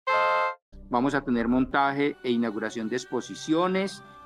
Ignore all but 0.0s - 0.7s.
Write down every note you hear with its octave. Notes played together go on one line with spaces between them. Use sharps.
A4 C5 D#5 F5